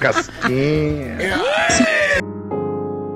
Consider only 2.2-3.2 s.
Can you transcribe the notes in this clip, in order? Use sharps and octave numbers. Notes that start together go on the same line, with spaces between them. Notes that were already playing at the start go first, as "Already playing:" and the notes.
Already playing: G2 F3 G#3 D#4
G2 D3 F3 G#3 C4 G#4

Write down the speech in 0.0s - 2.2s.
casquinha. É,